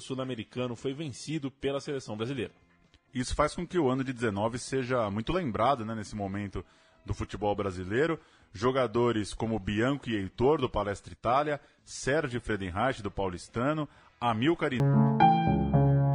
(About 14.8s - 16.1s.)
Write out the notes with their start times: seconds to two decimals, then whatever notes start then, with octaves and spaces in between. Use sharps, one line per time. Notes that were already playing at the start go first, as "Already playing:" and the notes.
Already playing: C#3
14.93 A3
15.20 E3 G5
15.47 C#2
15.73 C#3